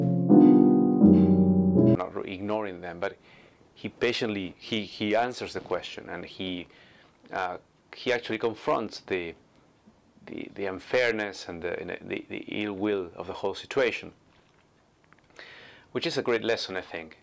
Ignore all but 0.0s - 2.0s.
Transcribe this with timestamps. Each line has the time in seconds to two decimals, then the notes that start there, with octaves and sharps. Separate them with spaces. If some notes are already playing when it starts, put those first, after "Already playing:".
Already playing: C3 F3 A3 C#4
0.29 D#3 G3 B3 D4 F4
1.01 F#2 D#3 G3
1.75 B2 G#3 C#4 E4